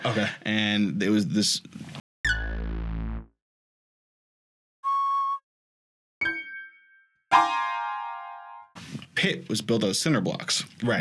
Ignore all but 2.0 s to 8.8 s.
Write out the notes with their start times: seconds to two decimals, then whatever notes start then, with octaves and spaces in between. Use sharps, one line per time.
2.25 A1 F#6 G#6 A6
4.84 C#6
6.21 G6 C#7
7.31 F5 G5 G#5 A#5 C6 D6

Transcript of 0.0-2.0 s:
Okay. And it was this